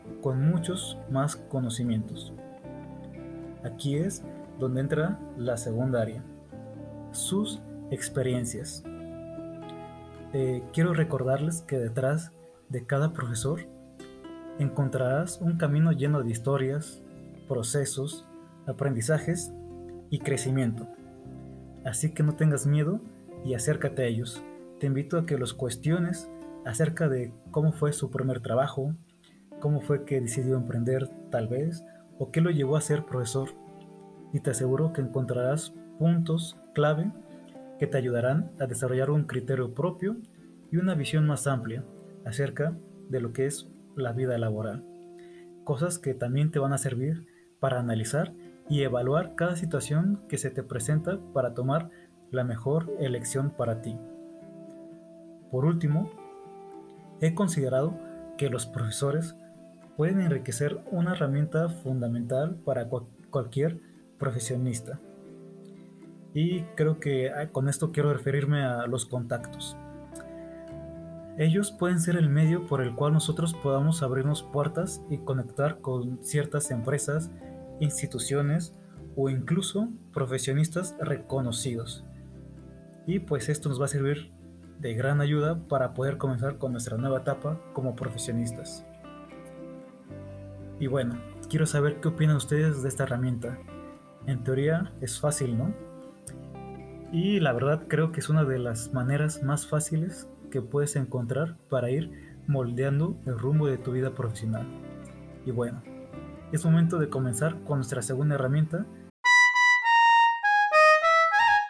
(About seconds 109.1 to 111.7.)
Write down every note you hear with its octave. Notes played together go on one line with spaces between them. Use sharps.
B5
B5
A#5
G#5
D#5
E5
G#5
A#5
G#5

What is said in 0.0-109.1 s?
con muchos más conocimientos. Aquí es donde entra la segunda área, sus experiencias. Eh, quiero recordarles que detrás de cada profesor encontrarás un camino lleno de historias, procesos, aprendizajes y crecimiento. Así que no tengas miedo y acércate a ellos. Te invito a que los cuestiones acerca de cómo fue su primer trabajo, cómo fue que decidió emprender tal vez, o qué lo llevó a ser profesor. Y te aseguro que encontrarás puntos clave que te ayudarán a desarrollar un criterio propio y una visión más amplia acerca de lo que es la vida laboral. Cosas que también te van a servir para analizar y evaluar cada situación que se te presenta para tomar la mejor elección para ti. Por último, he considerado que los profesores pueden enriquecer una herramienta fundamental para cualquier profesionista. Y creo que con esto quiero referirme a los contactos. Ellos pueden ser el medio por el cual nosotros podamos abrirnos puertas y conectar con ciertas empresas, instituciones o incluso profesionistas reconocidos. Y pues esto nos va a servir de gran ayuda para poder comenzar con nuestra nueva etapa como profesionistas. Y bueno, quiero saber qué opinan ustedes de esta herramienta. En teoría es fácil, ¿no? Y la verdad creo que es una de las maneras más fáciles que puedes encontrar para ir moldeando el rumbo de tu vida profesional. Y bueno, es momento de comenzar con nuestra segunda herramienta